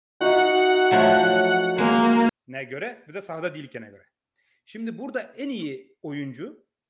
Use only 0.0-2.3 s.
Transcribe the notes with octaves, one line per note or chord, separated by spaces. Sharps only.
D#4 F#4 E5 F#5
F3 F#3 A3
G#3 A#3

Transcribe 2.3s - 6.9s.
ne göre bir de sahada değilkene göre. Şimdi burada en iyi oyuncu